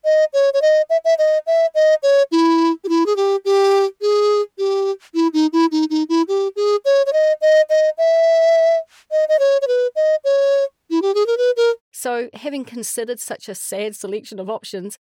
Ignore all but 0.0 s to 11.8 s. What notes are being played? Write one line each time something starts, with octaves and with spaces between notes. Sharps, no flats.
D#5
C#5
C#5
D#5
E5
E5
D#5
E5
D#5
C#5
E4
G4
E4
G#4
G4
G4
G#4
G4
E4
D#4
E4
D#4
D#4
E4
G4
G#4
C#5
C#5
D#5
D#5
D#5
E5
D#5
D#5
C#5
C#5
B4
D#5
C#5
E4
G4
G#4
A#4
B4
A#4